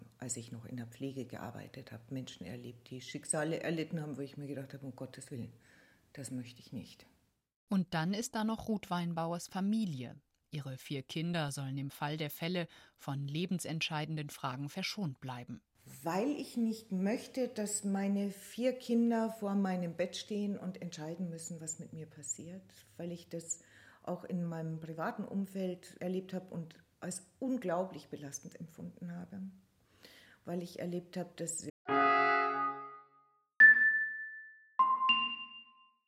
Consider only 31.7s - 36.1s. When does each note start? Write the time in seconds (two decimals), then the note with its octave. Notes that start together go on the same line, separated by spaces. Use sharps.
31.89 C#3 F#4 G#4 E5 F5 D#6
33.60 A6
34.79 C6
35.09 F7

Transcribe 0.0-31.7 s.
als ich noch in der Pflege gearbeitet habe, Menschen erlebt, die Schicksale erlitten haben, wo ich mir gedacht habe, um Gottes Willen, das möchte ich nicht. Und dann ist da noch Ruth Weinbauers Familie. Ihre vier Kinder sollen im Fall der Fälle von lebensentscheidenden Fragen verschont bleiben. Weil ich nicht möchte, dass meine vier Kinder vor meinem Bett stehen und entscheiden müssen, was mit mir passiert. Weil ich das auch in meinem privaten Umfeld erlebt habe und als unglaublich belastend empfunden habe, weil ich erlebt habe, dass